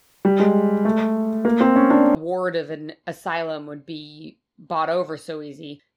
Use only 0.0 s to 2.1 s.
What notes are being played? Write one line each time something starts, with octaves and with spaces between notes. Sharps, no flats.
G3
G#3
A3
A#3
C4
C#4
D4